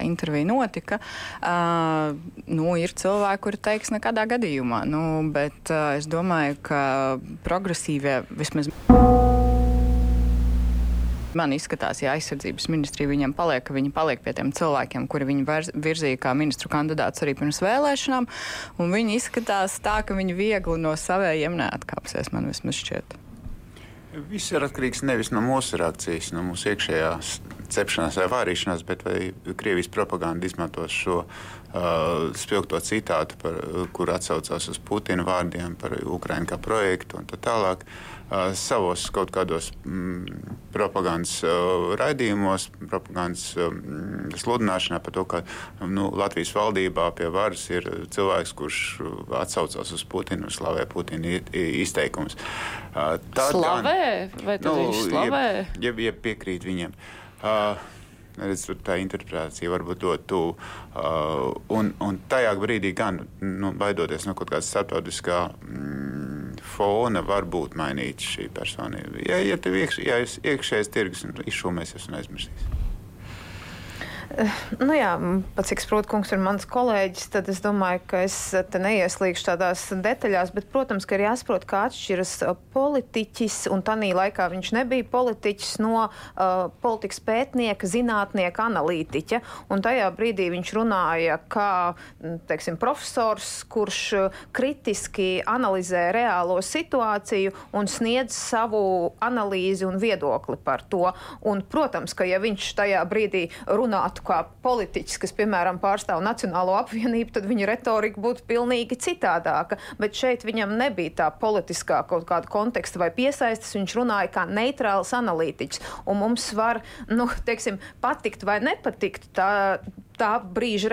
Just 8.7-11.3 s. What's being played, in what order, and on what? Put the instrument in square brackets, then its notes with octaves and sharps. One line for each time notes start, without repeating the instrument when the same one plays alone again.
[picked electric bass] A#1 B3